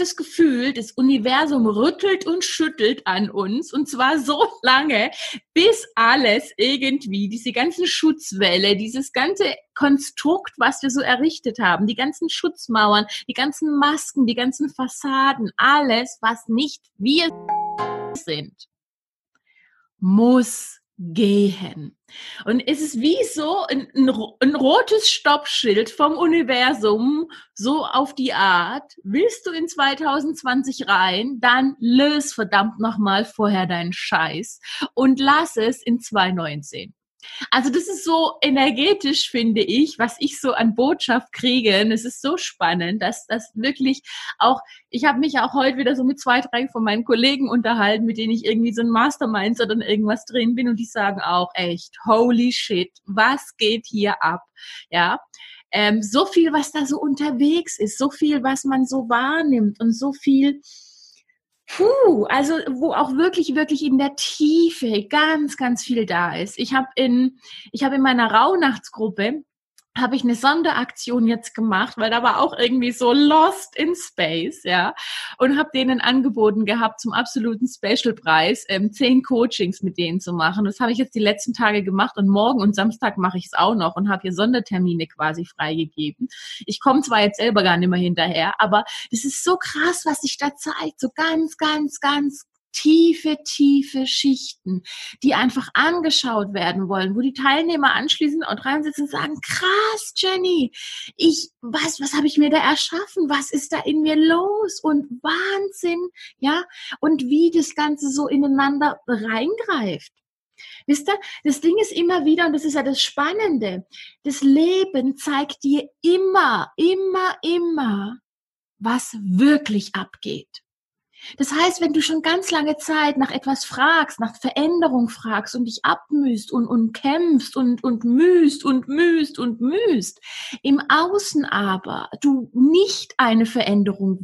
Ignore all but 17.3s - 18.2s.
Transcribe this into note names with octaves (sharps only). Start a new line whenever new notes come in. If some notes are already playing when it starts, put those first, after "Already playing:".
Already playing: F3 G#3
G#5
B2 G#3 C4 F4 G#4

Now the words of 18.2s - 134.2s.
sind, muss gehen. Und es ist wie so ein, ein, rotes Stoppschild vom Universum, so auf die Art. Willst du in 2020 rein, dann löse verdammt nochmal vorher deinen Scheiß und lass es in 2019. Also das ist so energetisch, finde ich, was ich so an Botschaft kriege. Und es ist so spannend, dass das wirklich auch, ich habe mich auch heute wieder so mit zwei, drei von meinen Kollegen unterhalten, mit denen ich irgendwie so ein Mastermind oder irgendwas drin bin und die sagen auch echt, holy shit, was geht hier ab? Ja, ähm, so viel, was da so unterwegs ist, so viel, was man so wahrnimmt und so viel, Puh, also wo auch wirklich, wirklich in der Tiefe ganz, ganz viel da ist. Ich habe in, ich habe in meiner Rauhnachtsgruppe habe ich eine Sonderaktion jetzt gemacht, weil da war auch irgendwie so Lost in Space, ja, und habe denen angeboten gehabt zum absoluten Special-Preis ähm, zehn Coachings mit denen zu machen. Das habe ich jetzt die letzten Tage gemacht und morgen und Samstag mache ich es auch noch und habe hier Sondertermine quasi freigegeben. Ich komme zwar jetzt selber gar nicht mehr hinterher, aber das ist so krass, was sich da zeigt, so ganz, ganz, ganz tiefe, tiefe Schichten, die einfach angeschaut werden wollen, wo die Teilnehmer anschließend und reinsitzen und sagen, krass, Jenny, ich, was, was habe ich mir da erschaffen? Was ist da in mir los? Und Wahnsinn, ja? Und wie das Ganze so ineinander reingreift. Wisst ihr, das Ding ist immer wieder, und das ist ja das Spannende, das Leben zeigt dir immer, immer, immer, was wirklich abgeht. Das heißt, wenn du schon ganz lange Zeit nach etwas fragst, nach Veränderung fragst und dich abmühst und, und kämpfst und, und mühst und mühst und mühst, im Außen aber du nicht eine Veränderung